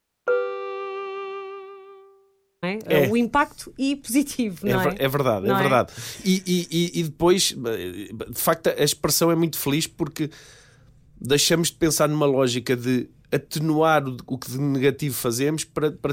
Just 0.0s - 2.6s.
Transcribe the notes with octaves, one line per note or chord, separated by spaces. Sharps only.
G4 B4